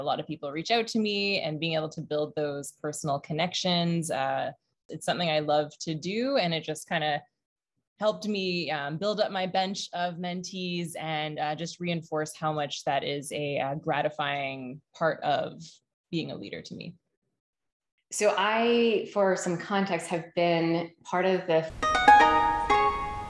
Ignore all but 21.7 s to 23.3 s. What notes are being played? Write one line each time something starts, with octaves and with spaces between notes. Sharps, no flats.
D#5
F#5
G#5
D#4 A#4 D#5 A#5
G#4 C#5 C#6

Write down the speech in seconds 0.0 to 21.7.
lot of people reach out to me and being able to build those personal connections. Uh, it's something I love to do. And it just kind of helped me um, build up my bench of mentees and uh, just reinforce how much that is a uh, gratifying part of being a leader to me. So, I, for some context, have been part of the